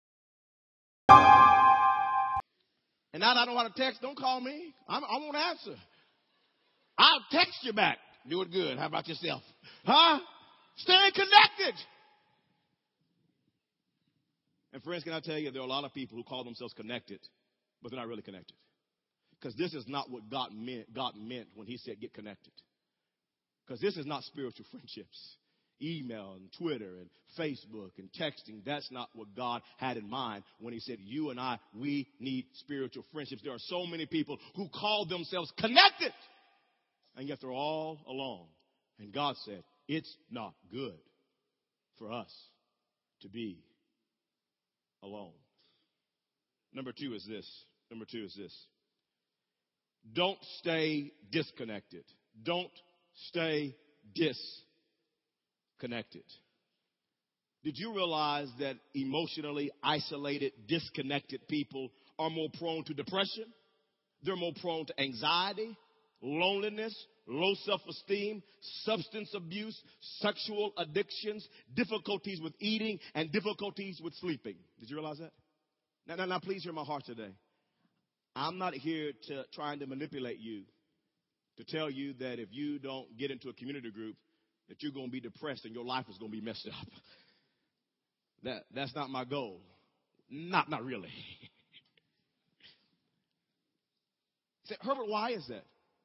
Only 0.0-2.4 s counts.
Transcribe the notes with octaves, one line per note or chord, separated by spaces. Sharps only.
G5 G#5 C6 D6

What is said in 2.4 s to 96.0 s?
And now that I know how to text, don't call me. I'm, I won't answer. I'll text you back. Do it good. How about yourself? Huh? Stay connected. And friends, can I tell you, there are a lot of people who call themselves connected, but they're not really connected. Because this is not what God meant, God meant when He said get connected. Because this is not spiritual friendships. Email and Twitter and Facebook and texting, that's not what God had in mind when He said, You and I, we need spiritual friendships. There are so many people who call themselves connected, and yet they're all alone. And God said, It's not good for us to be alone. Number two is this. Number two is this. Don't stay disconnected. Don't stay disconnected. Did you realize that emotionally isolated, disconnected people are more prone to depression? They're more prone to anxiety, loneliness, low self esteem, substance abuse, sexual addictions, difficulties with eating, and difficulties with sleeping. Did you realize that? Now, now, now, please hear my heart today. I'm not here to trying to manipulate you to tell you that if you don't get into a community group, that you're going to be depressed and your life is going to be messed up. That, that's not my goal. Not, not really. Say, Herbert, why is that?